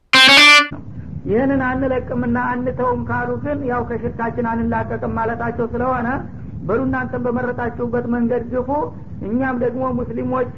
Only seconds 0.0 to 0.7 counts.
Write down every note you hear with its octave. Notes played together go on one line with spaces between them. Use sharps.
C4
C#4
D4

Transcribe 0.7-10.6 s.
ነው። ይህንን አንለቅምና አንተውም ካሉ ግን ያው ከሽርካችን አንላቀቅም ማለታቸው ስለሆነ በሉ እናንተም በመረጣችሁበት መንገድ ግፉ። እኛም ደግሞ ሙስሊሞች